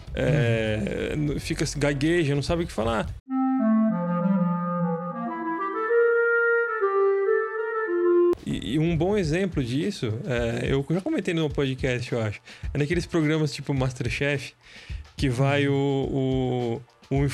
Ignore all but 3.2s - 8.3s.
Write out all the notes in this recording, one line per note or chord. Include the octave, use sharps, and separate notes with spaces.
C4
A3
F3
F3
G3
F3
E3
F3
A#3
E4
E4
G4
G4
A4
A#4
A4
G4
A4
A#4
A4
F4
F4